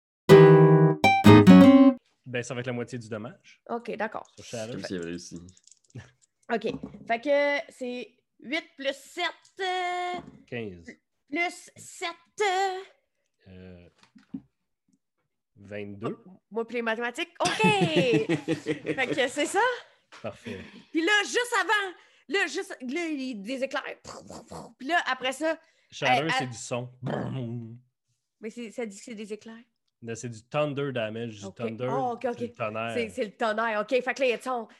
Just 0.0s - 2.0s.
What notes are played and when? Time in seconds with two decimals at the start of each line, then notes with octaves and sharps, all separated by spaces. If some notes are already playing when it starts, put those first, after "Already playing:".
0.29 D#3 E3 G4 B4
1.04 G5
1.24 E2 A2 D#4 G#4 A4
1.47 F#3 C#4
1.61 C4 C#4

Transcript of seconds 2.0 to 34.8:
Ben, ça va être la moitié du dommage OK, d'accord. sur Shatter. Comme s'il avait réussi. OK. Fait que c'est 8 plus 7 euh, 15. plus 7. euh, 22. Moi, puis les mathématiques. OK! fait que c'est ça. Parfait. Puis là, juste avant, là, juste, là, il y a des éclairs. Puis là, après ça, Hey, c'est euh, du son. mais c'est- ça dit que c'est des éclairs. C'est du thunder damage, du thunder. Oh, ok, ok. c'est le tonnerre. C'est le tonnerre. OK, fait que là, il y a du son.